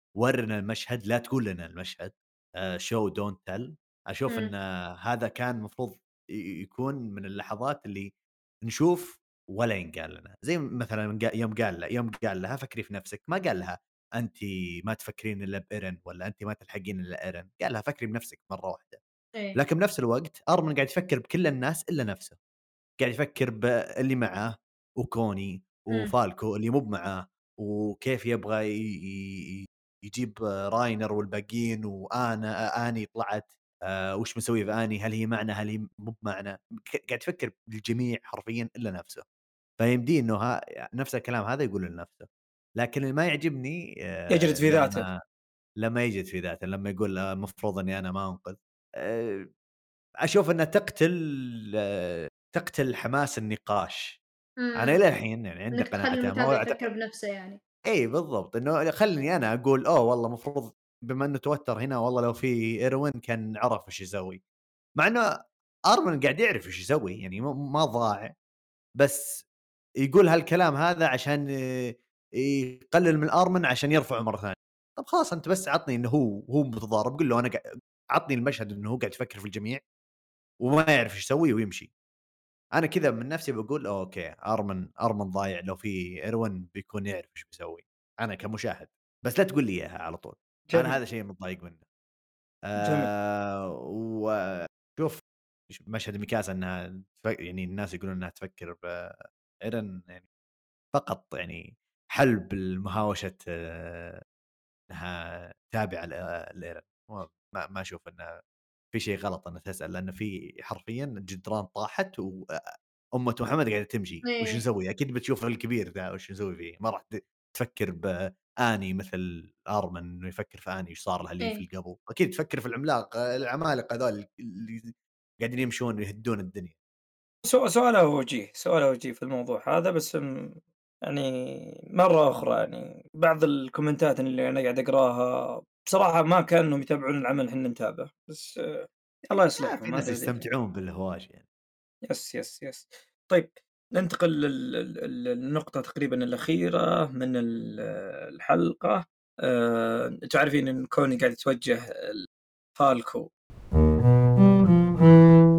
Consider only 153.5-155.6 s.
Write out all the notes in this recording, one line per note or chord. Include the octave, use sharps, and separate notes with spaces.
D#2
B2
G3
F3
E3